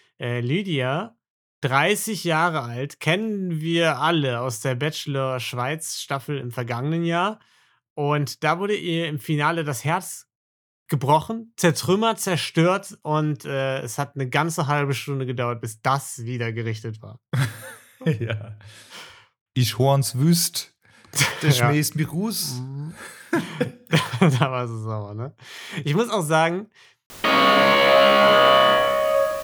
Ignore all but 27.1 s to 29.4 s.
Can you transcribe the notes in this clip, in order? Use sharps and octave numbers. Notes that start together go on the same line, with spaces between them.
C#5 D#5